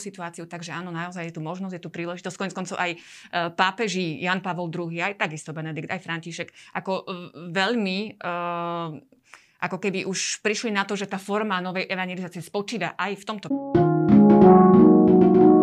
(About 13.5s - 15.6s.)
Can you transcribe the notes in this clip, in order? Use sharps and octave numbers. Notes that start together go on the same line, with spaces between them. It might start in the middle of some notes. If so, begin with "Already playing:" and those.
Already playing: C#4
D#3 F4
G#3 C#4
F4
F#3 F#4
A#3
D#4
F#3 F#4
F4
F#4
A#3 D#4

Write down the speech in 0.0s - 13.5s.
situáciu, takže áno, naozaj je tu možnosť, je tu príležitosť. Koniec koncov aj e, pápeži Jan Pavol II, aj takisto Benedikt, aj František, ako e, veľmi ako keby už prišli na to, že tá forma novej evangelizácie spočíva aj v tomto